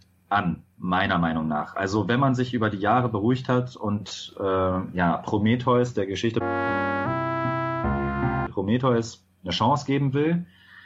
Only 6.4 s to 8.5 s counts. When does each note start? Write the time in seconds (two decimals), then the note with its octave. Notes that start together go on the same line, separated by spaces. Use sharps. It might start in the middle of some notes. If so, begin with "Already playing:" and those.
Already playing: G2 A#3 C#4 F4
6.67 G2
7.05 C3 E4
7.45 C3
7.84 C#2 F4
8.22 C3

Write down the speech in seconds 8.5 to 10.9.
Prometheus eine Chance geben will,